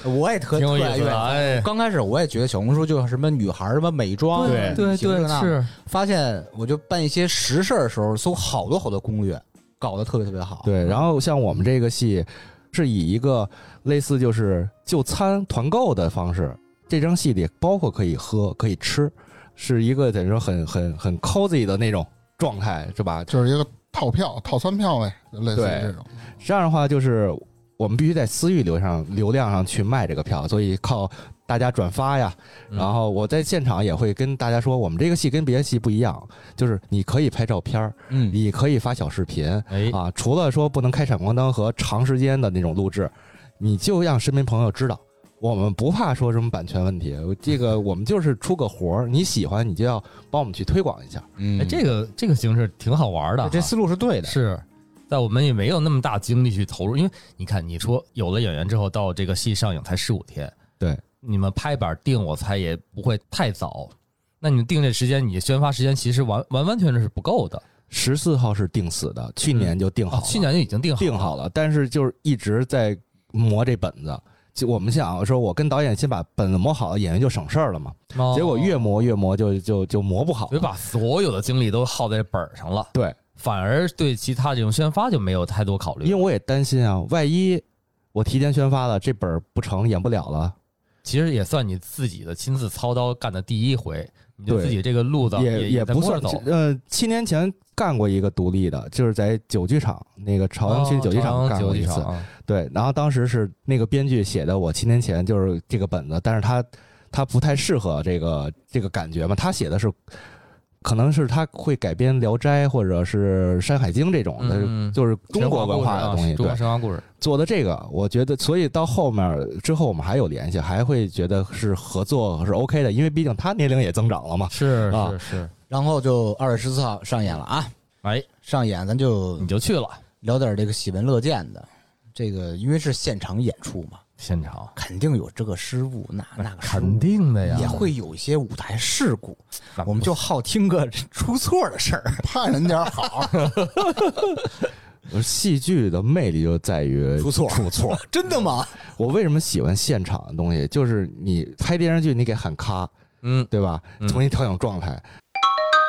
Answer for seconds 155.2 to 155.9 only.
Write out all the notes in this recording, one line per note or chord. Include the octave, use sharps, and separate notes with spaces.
G5
C#6 E6
D#5
D#6 G6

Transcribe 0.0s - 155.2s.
我也特挺有意思的，特爱愿哎，刚开始我也觉得小红书就是什么女孩儿什么美妆，对对对，是，发现我就办一些实事儿的时候，搜好多好多攻略，搞得特别特别好。对，然后像我们这个戏是以一个类似就是就餐团购的方式，这张戏里包括可以喝可以吃，是一个等于说很很很 cozy 的那种 状态，是吧？就是一个套票、套餐票呗，类似于这种。这样的话就是我们必须在私域流上流量上去卖这个票，所以靠大家转发呀。嗯然后我在现场也会跟大家说，我们这个戏跟别的戏不一样，就是你可以拍照片儿，嗯，你可以发小视频，哎，啊，除了说不能开闪光灯和长时间的那种录制，你就让身边朋友知道，我们不怕说什么版权问题，这个我们就是出个活儿，你喜欢你就要帮我们去推广一下。嗯哎，这个这个形式挺好玩的啊，这思路是对的。是在我们也没有那么大精力去投入，因为你看，你说有了演员之后，到这个戏上映才十五天，对，你们拍板定，我猜也不会太早。那你们定这时间，你宣发时间其实完完完全全是不够的。十四号是定死的，去年就定好了，，哦去年就已经定好定好了，但是就是一直在磨这本子。就我们想说，我跟导演先把本子磨好了，演员就省事儿了嘛。哦结果越磨越磨就，就就磨不好就把所有的精力都耗在本儿上了，对，反而对其他这种宣发就没有太多考虑。因为我也担心啊，万一我提前宣发了，这本儿不成，演不了了，其实也算你自己的亲自操刀干的第一回，你就对自己这个路子也也在不算走。呃，七年前干过一个独立的，就是在酒剧场那个朝阳区酒剧场哦干过一次对，然后当时是那个编剧写的，我七年前就是这个本子，但是他他不太适合这个这个感觉嘛，他写的是。可能是他会改编《聊斋》或者是《山海经》这种的，嗯就是中国文化的东西。对神话故事啊中国，神话故事。做的这个，我觉得，所以到后面之后，我们还有联系，还会觉得是合作是 OK 的，因为毕竟他年龄也增长了嘛。是啊是是，然后就二月十四号上演了啊，哎，上演咱就你就去了聊点这个喜闻乐见的。这个因为是现场演出嘛，现场，肯定有这个失误，那那个肯定的呀，也会有一些舞台事故，我们就好听个出错的事儿。盼人点好，戏剧的魅力就在于出错，出错， 真的吗？我为什么喜欢现场的东西？就是你拍电视剧，你给喊咔，嗯，对吧？嗯重新调整状态。